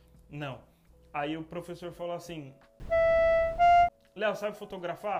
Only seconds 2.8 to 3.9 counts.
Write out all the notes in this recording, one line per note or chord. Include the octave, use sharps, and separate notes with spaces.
E5
F5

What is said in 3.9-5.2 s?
Léo, sabe fotografar?